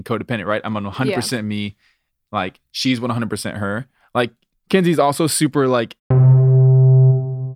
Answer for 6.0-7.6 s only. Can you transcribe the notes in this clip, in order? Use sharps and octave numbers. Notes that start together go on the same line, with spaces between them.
C3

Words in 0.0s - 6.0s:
codependent, right? I'm on 100% me, like she's 100% her. Like Kenzie's also super like